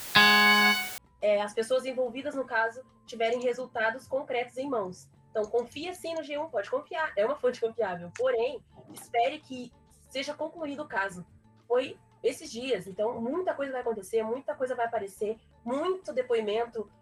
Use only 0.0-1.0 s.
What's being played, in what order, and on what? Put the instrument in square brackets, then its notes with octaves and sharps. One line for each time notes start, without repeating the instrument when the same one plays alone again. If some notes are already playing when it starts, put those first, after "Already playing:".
[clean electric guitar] G#3 [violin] F#5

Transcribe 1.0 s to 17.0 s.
é, as pessoas envolvidas no caso, tiverem resultados concretos em mãos. Então, confia sim no G1, pode confiar, é uma fonte confiável. Porém, espere que seja concluído o caso. Foi esses dias, então muita coisa vai acontecer, muita coisa vai aparecer, muito depoimento.